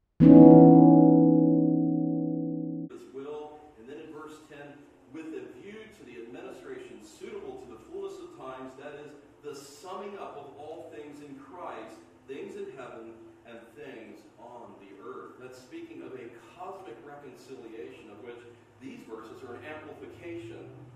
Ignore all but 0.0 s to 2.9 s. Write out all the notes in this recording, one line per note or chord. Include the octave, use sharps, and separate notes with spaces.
E3 B3 C#4 D#4